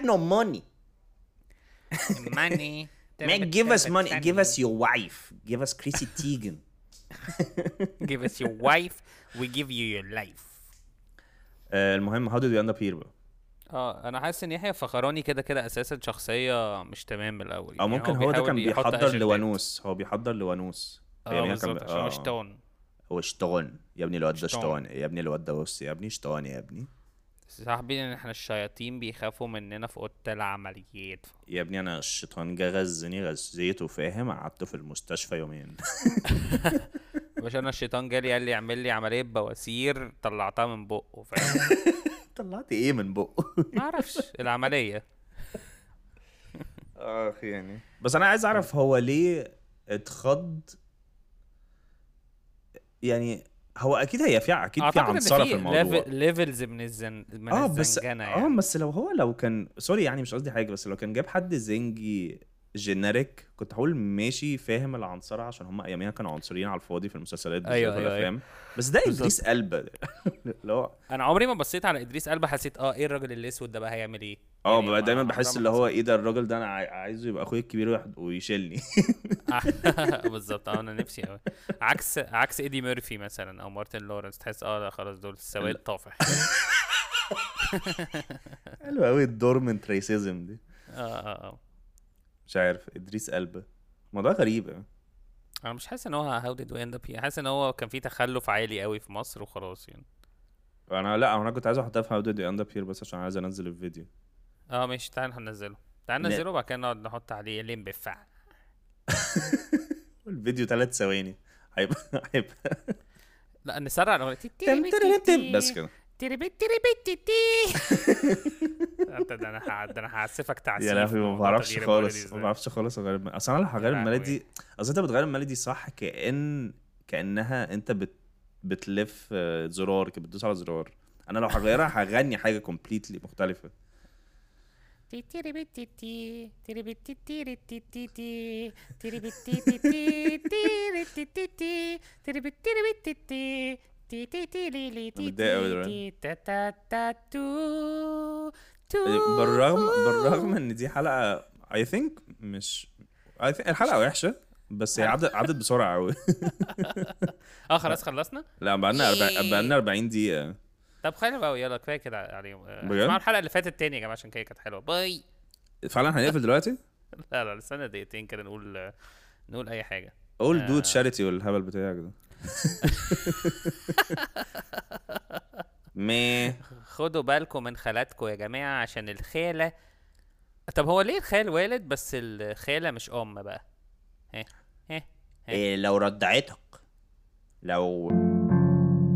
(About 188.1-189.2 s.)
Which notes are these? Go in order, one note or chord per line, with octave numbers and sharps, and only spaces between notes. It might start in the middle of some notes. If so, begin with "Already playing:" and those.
Already playing: F#2 F3 A3 F4
F#2 C#3 F3